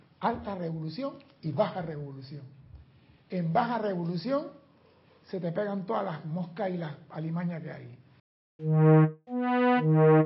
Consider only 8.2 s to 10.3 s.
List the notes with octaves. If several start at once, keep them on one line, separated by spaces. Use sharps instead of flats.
D#3
B3
D#3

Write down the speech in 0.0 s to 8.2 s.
alta revolución y baja revolución. En baja revolución se te pegan todas las moscas y las alimañas que hay.